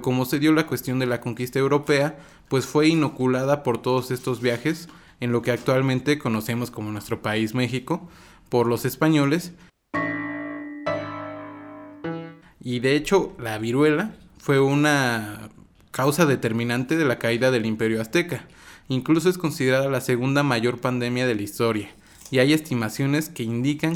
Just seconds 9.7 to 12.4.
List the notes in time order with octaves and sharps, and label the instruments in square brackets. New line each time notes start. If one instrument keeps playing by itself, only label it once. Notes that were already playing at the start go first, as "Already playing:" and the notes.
[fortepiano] A1 C#6 [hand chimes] D4 A#6 B6
[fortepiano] G#1 D5 E5
E3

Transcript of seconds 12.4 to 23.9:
y de hecho la viruela fue una causa determinante de la caída del imperio azteca. Incluso es considerada la segunda mayor pandemia de la historia, y hay estimaciones que indican